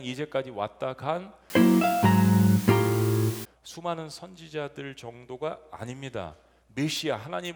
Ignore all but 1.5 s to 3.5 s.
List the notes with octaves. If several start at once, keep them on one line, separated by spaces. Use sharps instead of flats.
F#3 A#3 E4 C5
E5 F5
G#2 F#3 A#5
A2 F4 G4 A#5